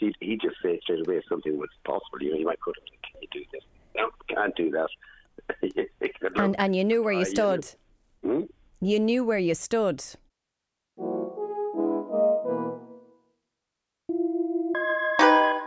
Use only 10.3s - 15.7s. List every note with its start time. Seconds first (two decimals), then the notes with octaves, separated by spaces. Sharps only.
10.99 F3 G3 A#3 E4 F#4
11.38 G#4
11.75 G#3 B3 D4 E4
12.11 G#3 A#3 A#4 D#5
12.46 B2 E3 A#3 B3 B4
14.09 E4 F4
14.75 D#5 C6 G#6
15.19 D#4 G4 B4